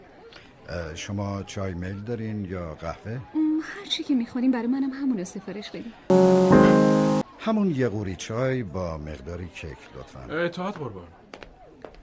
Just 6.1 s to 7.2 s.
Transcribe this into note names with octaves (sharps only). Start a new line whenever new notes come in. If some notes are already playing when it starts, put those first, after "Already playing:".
Already playing: C#3 F3 F#3 G#3
D#3 G#3 C4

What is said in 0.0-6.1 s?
شما چای میل دارین یا قهوه؟ هر چی که می‌خوریم برای منم همونو سفارش بدین.